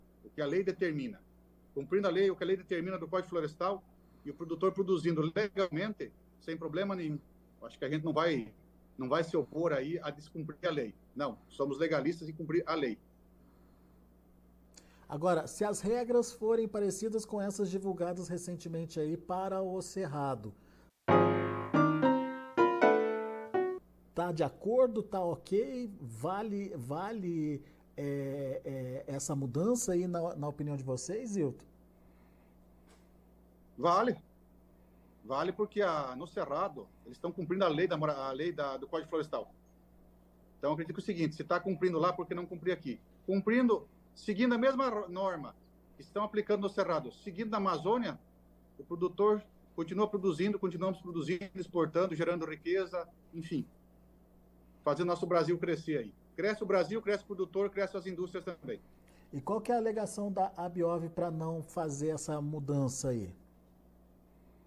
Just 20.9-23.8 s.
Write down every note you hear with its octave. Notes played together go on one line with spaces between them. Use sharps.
G#1 F3 G#4 D#6
D#3 D4 D6
C4 A#5
F4 A#4 B5
A3 D4 A4 B4 E5 F#5
F#4